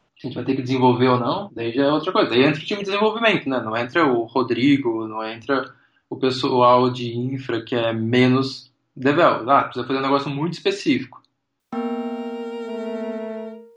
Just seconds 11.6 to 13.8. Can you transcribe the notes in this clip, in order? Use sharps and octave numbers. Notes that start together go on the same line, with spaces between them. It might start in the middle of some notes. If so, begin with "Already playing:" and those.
A#3 B3 A#4 G5
A3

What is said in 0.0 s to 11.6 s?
Se a gente vai ter que desenvolver ou não, daí já é outra coisa. Daí entra o time de desenvolvimento, né? Não entra o Rodrigo, não entra o pessoal de infra que é menos develop. Ah, precisa fazer um negócio muito específico.